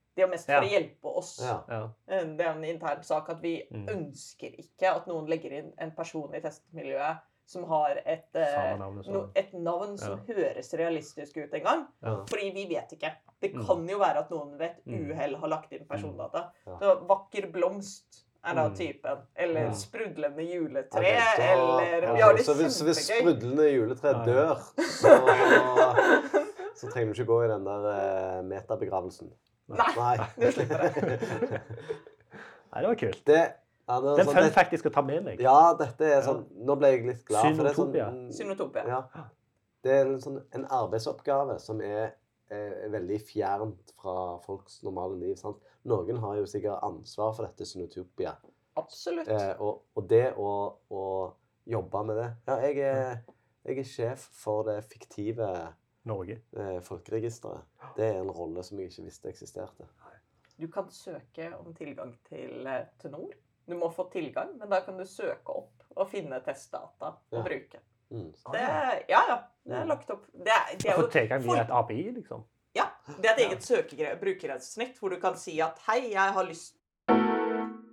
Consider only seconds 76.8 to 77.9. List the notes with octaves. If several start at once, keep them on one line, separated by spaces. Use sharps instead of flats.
A3 B3 E4 F#4 A4 A#4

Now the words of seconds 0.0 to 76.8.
Det er mest for Ja. å hjelpe oss. Ja. Ja. Eh, Det er en intern sak at vi Mm. ønsker ikke at noen legger inn en person i testmiljøet som har et, eh, navn no, sånn. et navn som høres realistisk ut en gang. Ja. Fordi vi vet ikke. Det Mm. kan jo være at noen ved et Mm. uhell har lagt inn persondata. Ja. Så vakker blomst er da Mm. typen. Eller sprudlende juletre. okay, så, eller ja, Vi det så, hvis, så hvis sprudlende juletre dør, så, så trenger du ikke gå i den der uh, metabegravelsen. Nei, Nei. du slipper det. Nei, det var kult. Det, ja, det, Det er sånn, fun fact jeg skal ta med meg. ja, dette er sånn Nå ble jeg litt glad. For det er Synotopia. sånn, Synotopia. Ja. Det er en, sånn, en arbeidsoppgave som er, er veldig fjernt fra folks normale liv. Sant? Noen har jo sikkert ansvar for dette Synotopia. Absolutt. Eh, og, og det å, å jobbe med det Ja, jeg er, jeg er sjef for det fiktive Norge. eh, folkeregisteret. Det er en rolle som jeg ikke visste eksisterte. Du kan søke om tilgang til eh, Tenor. Du må få tilgang, men da kan du søke opp og finne testdata Ja. og bruke. Mm. Det, ja, ja. Det er lagt opp. Det er, det er jo via folk- et API, liksom. Ja, det er et eget søkegre- brukergrensesnitt hvor du kan si at hei, jeg har lyst